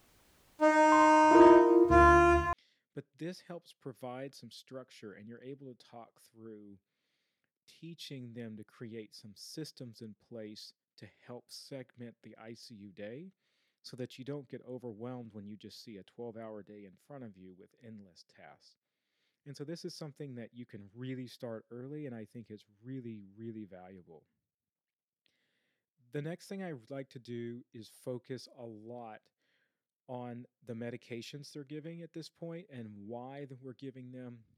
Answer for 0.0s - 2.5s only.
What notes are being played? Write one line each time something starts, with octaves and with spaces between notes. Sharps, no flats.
D#4
C6
E4 F4 A#4
D2 F4